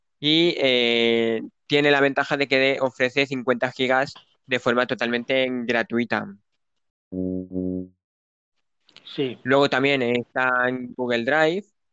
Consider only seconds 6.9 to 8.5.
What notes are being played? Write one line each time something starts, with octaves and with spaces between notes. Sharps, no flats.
F#2
F#2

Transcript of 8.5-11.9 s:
Sí, Luego también está en Google Drive,